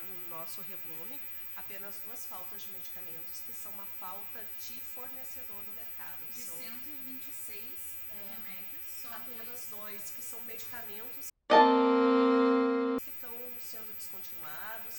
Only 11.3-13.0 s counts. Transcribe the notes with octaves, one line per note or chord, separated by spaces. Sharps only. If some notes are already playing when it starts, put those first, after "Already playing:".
A#3 C4 D5 D#5 A5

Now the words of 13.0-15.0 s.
que estão sendo descontinuados,